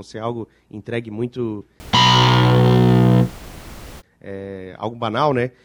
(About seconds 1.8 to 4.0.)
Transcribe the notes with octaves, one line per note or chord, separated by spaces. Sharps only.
B1 B5